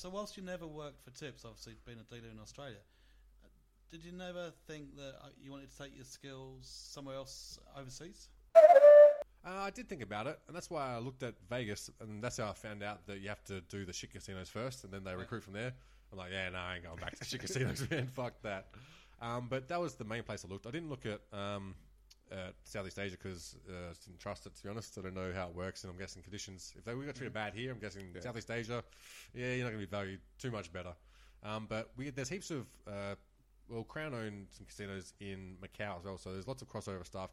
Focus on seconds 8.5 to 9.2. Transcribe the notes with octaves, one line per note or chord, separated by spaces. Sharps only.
E5
D#5
F5
C#5
D5